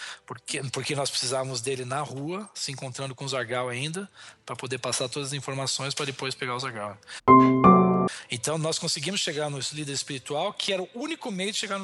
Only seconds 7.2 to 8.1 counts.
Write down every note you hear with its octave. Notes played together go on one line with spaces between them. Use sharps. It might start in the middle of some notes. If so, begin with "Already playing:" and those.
C3 C6
F#3 D6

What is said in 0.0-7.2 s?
porque, porque nós precisávamos dele na rua, se encontrando com o Zargal ainda, para poder passar todas as informações para depois pegar o Zargal.